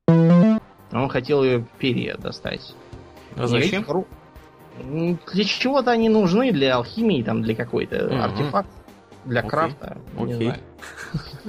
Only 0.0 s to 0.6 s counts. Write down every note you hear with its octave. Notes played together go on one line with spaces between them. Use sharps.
E3
F3
A3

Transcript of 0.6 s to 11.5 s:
Он хотел ее перья достать. А зачем? Ру... Для чего-то они нужны, для алхимии, там, для какой-то угу. артефакт, для Окей. крафта. Окей. Не знаю.